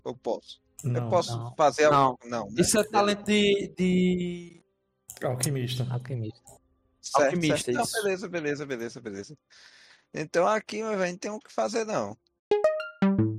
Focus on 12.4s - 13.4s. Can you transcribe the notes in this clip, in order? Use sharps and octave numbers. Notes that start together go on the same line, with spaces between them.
G#4
D#5
F6
G3
A2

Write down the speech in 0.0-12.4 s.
Eu posso. Não, eu posso não. fazer Não. algo. Não. né? Isso é talento de. de... alquimista. Alquimista. Certo, alquimista, certo. Não, isso. beleza, beleza, beleza, beleza. Então aqui, meu velho, não tem o que fazer, não.